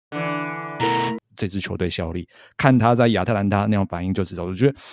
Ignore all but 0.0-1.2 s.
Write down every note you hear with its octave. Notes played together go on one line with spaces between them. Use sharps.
D3 E3
B2 A3 E4 A#4 A#5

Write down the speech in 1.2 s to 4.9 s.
这支球队效力。看他在亚特兰大那样反应就知道，我觉得